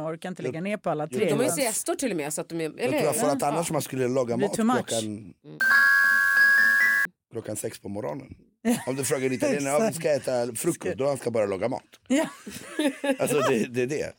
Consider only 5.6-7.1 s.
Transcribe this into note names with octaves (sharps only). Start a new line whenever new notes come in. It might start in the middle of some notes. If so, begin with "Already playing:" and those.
G6
C#6 F6 G#6
G6
G#6
A6
B6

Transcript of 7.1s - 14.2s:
klockan sex på morgonen. Om du frågar en italienare, ja, ska äta frukost, då han ska bara laga mat. Ja. Alltså det, det är det.